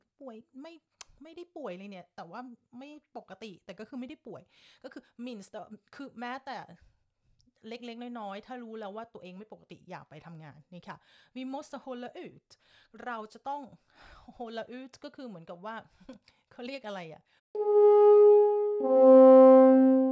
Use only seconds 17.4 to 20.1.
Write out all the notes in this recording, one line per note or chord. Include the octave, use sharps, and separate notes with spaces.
G#4
C4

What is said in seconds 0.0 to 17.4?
ป่วยไม่ไม่ได้ป่วยเลยเนี่ย แต่ว่าไม่ปกติแต่ก็คือไม่ได้ป่วย ก็คือ minst คือแม้แต่เล็กๆ น้อยๆ ถ้ารู้แล้วว่าตัวเองไม่ปกติอยากไปทำงานนี่ค่ะ vi måste hålla ut เราจะต้อง hålla ut ก็คือเหมือนกับว่า เขาเรียกอะไรอะ